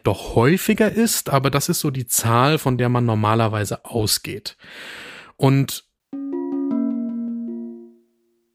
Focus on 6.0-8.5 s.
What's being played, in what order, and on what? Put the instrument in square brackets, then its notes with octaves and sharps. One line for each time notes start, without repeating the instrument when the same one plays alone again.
[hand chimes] C#4
F4
C#4
A#3
A#3
A#3
A#3
F4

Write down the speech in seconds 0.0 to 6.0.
doch häufiger ist, aber das ist so die Zahl, von der man normalerweise ausgeht. Und